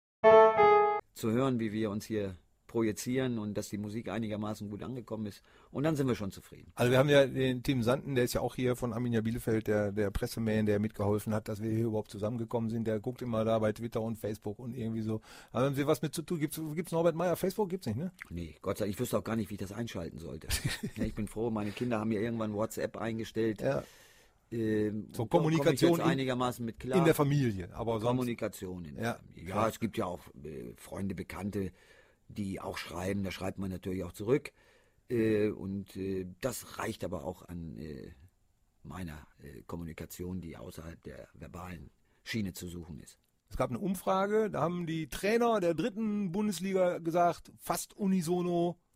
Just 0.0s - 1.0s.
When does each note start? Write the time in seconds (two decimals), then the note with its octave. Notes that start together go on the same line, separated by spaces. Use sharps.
0.24 A3 A4
0.57 G#4